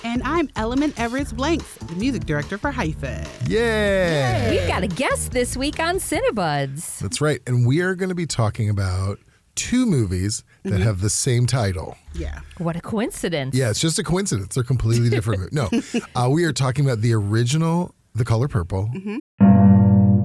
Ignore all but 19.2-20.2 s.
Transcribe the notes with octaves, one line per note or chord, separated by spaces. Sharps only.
G2 A#2